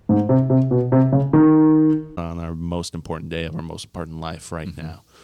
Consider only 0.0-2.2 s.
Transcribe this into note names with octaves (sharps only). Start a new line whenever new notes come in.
G#2
C3
C3
B2
C3
C#3
D#3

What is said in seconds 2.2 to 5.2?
on our most important day of our most important life right now.